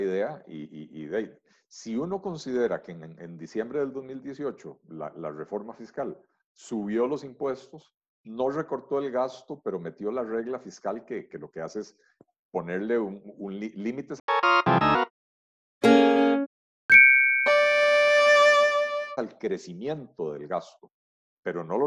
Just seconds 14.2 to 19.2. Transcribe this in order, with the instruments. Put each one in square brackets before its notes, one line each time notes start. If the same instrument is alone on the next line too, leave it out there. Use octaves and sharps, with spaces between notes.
[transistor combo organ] A4 A#4 C#5 G#5
F4 C#5 A#5 C6 D#6 F6
C3 E3 F3 G3 G#4 A4
D2 A3 D#4 G#5 A#5 E6
B3 F#4 A#4 F5
[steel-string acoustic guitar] A#3 G#4 [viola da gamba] C#4
[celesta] G6 C#7 D7
[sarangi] D5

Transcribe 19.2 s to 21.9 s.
al crecimiento del gasto, pero no lo